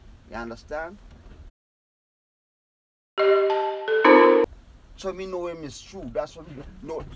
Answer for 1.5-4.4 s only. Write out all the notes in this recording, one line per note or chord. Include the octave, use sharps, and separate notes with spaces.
G4 D#5
A5
A4
C4 D#4 F4 A#4 C5 A5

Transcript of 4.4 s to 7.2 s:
So me know him is true. That's what me know.